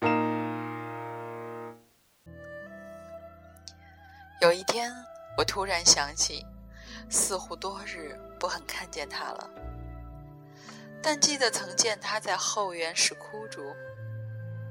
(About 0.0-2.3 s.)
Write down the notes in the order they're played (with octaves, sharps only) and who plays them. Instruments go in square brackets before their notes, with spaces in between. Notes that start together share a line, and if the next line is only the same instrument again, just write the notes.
[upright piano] A#2 D#4 A#4 F5 A#5 E7